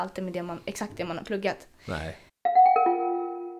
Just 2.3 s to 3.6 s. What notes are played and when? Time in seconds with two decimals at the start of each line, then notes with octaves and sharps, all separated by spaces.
2.45 F5
2.55 F#5
2.66 G5
2.76 A#4
2.86 F4